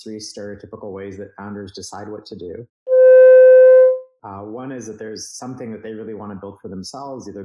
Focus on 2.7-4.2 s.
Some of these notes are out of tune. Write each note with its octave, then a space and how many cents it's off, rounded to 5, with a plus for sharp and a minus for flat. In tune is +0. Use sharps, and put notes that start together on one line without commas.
C5 -30